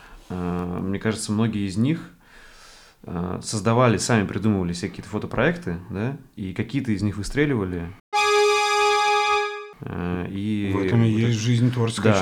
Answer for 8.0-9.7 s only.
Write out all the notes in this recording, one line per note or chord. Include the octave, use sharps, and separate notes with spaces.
G#4 G#5 D6 D#6